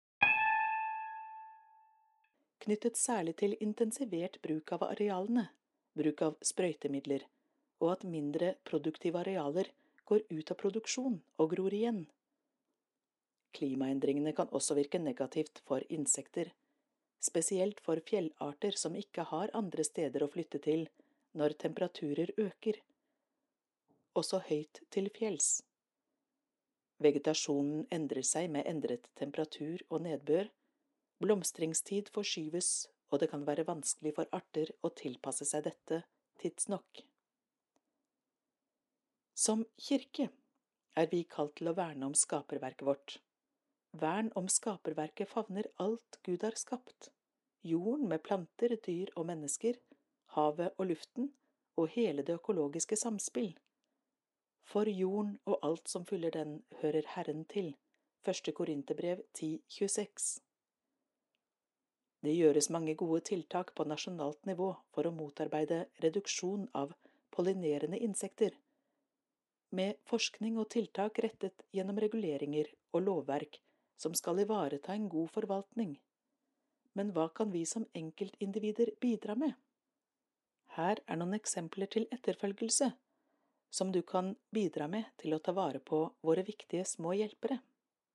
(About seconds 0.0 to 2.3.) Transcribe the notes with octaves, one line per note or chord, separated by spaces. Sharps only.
G#5 A5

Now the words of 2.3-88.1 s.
knyttet særlig til intensivert bruk av arealene, bruk av sprøytemidler, og at mindre produktive arealer går ut av produksjon og gror igjen. Klimaendringene kan også virke negativt for insekter, spesielt for fjellarter som ikke har andre steder å flytte til når temperaturer øker, også høyt til fjells. Vegetasjonen endrer seg med endret temperatur og nedbør, blomstringstid forskyves, og det kan være vanskelig for arter å tilpasse seg dette tidsnok. Som kirke er vi kalt til å verne om skaperverket vårt. Vern om skaperverket favner alt Gud har skapt, jorden med planter, dyr og mennesker, havet og luften, og hele det økologiske samspill. For jorden og alt som fyller den, hører Herren til. Første Korinterbrev 10.26 Det gjøres mange gode tiltak på nasjonalt nivå for å motarbeide reduksjon av pollinerende insekter. Med forskning og tiltak rettet gjennom reguleringer og lovverk som skal ivareta en god forvaltning. Men hva kan vi som enkeltindivider bidra med? Her er noen eksempler til etterfølgelse, som du kan bidra med til å ta vare på våre viktige små hjelpere.